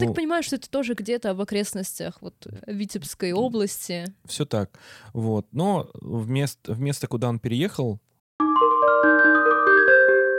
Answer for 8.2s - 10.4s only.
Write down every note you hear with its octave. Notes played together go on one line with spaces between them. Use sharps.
D#4 D6
C6
A#4
D6
D5
F6
D#4 G6
G6
D#4
D#6
A#4
D6
G4 G6
G#6
C5 G6
G4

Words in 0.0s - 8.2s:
так понимаю, что это тоже где-то в окрестностях вот Витебской области. Все так. Вот. Но вместо, вместо куда он переехал,